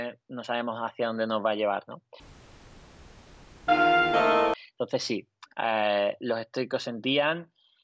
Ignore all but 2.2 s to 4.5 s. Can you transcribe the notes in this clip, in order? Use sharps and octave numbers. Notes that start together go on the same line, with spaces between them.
E2 D#3 F4 F5
A3 A#3 C4 E4 A4 D#5